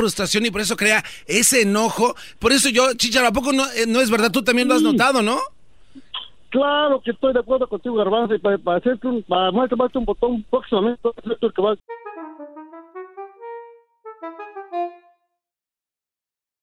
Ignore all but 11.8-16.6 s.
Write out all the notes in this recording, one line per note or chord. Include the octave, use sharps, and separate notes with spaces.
A#4
G#4
E4
D#4
D4
D#4
E4
F#4
G4
A#4
A4
E4
G#4
G4
F4